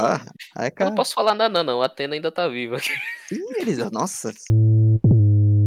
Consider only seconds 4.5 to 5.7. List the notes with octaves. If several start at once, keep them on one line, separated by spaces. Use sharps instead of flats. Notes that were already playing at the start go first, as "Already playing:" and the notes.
Already playing: A2
G#2
A2
G#2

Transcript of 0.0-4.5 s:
Ah, Aika... Eu não posso falar nada não, a Atena ainda tá viva. Ih, eles, nossa,